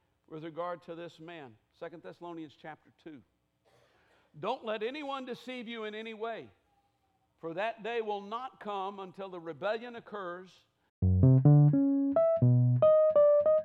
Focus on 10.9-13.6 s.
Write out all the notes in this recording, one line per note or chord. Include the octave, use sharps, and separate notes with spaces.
F#2
C3
D3
C#4
E5
B2
D#5
D5
D#5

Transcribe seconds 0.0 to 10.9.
with regard to this man. Second Thessalonians chapter 2. Don't let anyone deceive you in any way, for that day will not come until the rebellion occurs